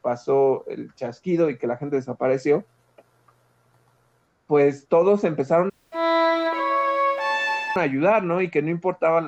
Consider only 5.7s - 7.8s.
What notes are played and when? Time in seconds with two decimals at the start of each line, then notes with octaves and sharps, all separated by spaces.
5.95 E4
6.55 C#5
7.20 A5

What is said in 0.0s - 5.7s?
pasó el chasquido y que la gente desapareció, pues todos empezaron